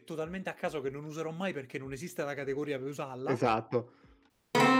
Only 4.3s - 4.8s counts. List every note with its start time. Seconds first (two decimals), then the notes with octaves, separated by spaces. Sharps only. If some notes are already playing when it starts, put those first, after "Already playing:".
4.55 B3
4.60 C4